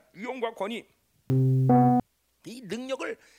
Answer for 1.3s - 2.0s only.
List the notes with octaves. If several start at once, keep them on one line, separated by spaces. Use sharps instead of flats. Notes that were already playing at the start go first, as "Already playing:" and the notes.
Already playing: C3
B3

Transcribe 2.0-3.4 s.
이 능력을